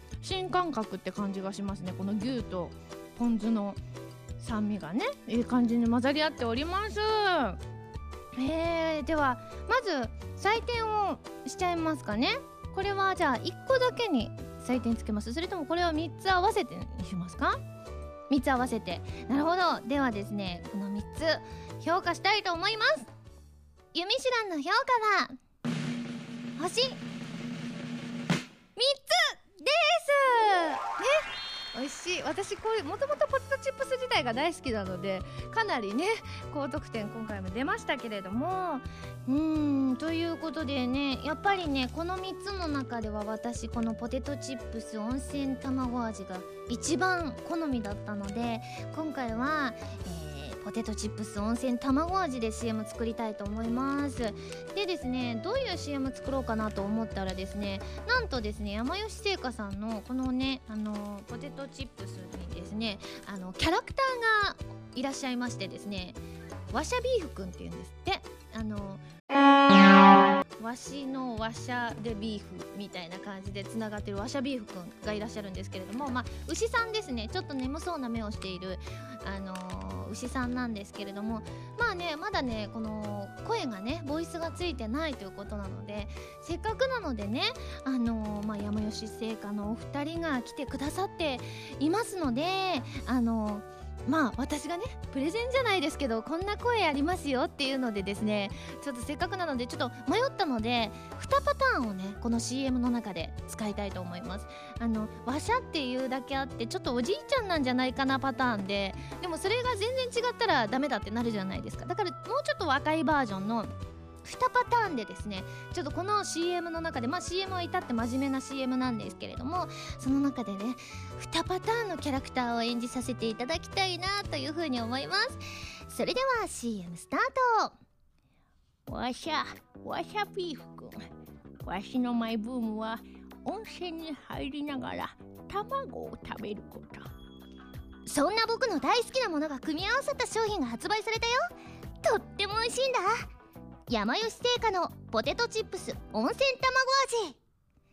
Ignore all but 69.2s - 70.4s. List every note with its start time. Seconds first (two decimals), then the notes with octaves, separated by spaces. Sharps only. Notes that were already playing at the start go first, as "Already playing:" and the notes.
69.31 C#4
69.69 G3